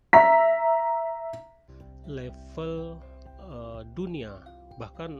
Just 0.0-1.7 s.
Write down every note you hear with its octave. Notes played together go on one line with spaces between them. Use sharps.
E5 A#5 B6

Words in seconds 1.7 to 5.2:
level uh, dunia bahkan